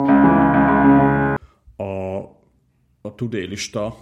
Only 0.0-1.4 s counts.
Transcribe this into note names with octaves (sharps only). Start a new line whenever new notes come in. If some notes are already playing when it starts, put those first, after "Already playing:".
Already playing: C#3
C#2
E3
C#2
C#2
C#2
C#3
C#3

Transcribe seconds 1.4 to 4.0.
a, a today